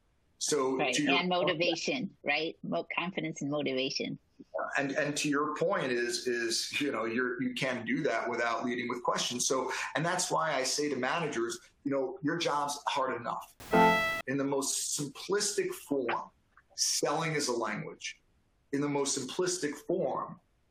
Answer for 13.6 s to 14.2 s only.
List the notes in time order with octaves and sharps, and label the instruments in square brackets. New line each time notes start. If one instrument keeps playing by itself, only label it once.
[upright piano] F3 A3 C4 F4 A4 [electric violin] E5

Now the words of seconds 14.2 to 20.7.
In the most simplistic form, selling is a language. In the most simplistic form,